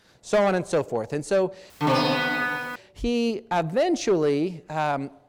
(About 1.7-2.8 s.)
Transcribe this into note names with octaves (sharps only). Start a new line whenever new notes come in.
D3
C3
B3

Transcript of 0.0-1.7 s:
So on and so forth. And so